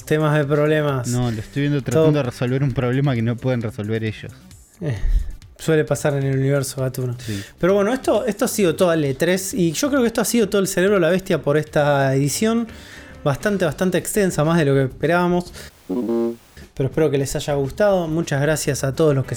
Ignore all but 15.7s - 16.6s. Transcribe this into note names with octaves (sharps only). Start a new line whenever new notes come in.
F#2
B2
G#2
A#2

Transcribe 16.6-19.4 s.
pero espero que les haya gustado. Muchas gracias a todos los que